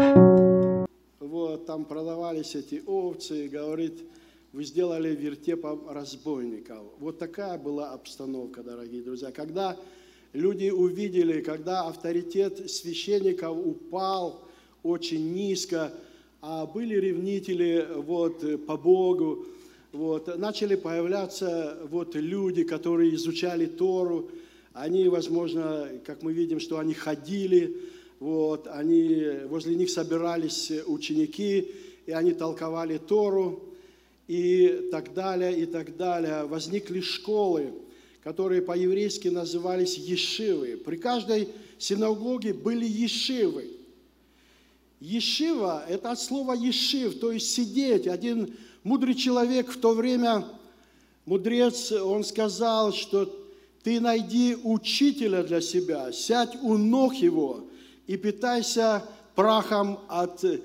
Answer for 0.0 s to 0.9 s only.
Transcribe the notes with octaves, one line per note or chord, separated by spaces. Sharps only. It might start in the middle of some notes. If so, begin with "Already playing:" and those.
Already playing: C#4
F#3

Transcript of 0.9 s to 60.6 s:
вот, там продавались эти овцы, говорит, вы сделали вертепом разбойников. Вот такая была обстановка, дорогие друзья. Когда люди увидели, когда авторитет священников упал очень низко, а были ревнители вот, по Богу, вот, начали появляться вот, люди, которые изучали Тору, они, возможно, как мы видим, что они ходили, вот, они, возле них собирались ученики, и они толковали Тору, и так далее, и так далее. Возникли школы, которые по-еврейски назывались ешивы. При каждой синагоге были ешивы. Ешива– это от слова ешив, то есть сидеть. Один мудрый человек в то время, мудрец, он сказал, что ты найди учителя для себя, сядь у ног его и питайся прахом от